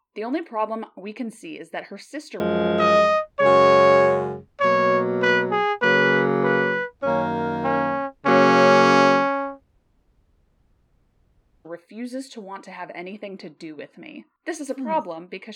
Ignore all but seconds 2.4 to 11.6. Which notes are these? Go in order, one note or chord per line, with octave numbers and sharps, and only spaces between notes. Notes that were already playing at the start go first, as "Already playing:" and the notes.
Already playing: F#2 F3 G#3
D#5
F#2 C#3 G#3 C#5
B2 F#3 A#3 C#5
B4
G#4
C#3 F#3 A#3 B4
B4
F#2 D#3 A#3 C#4
C#4
C#3 F#3 A#3 C#4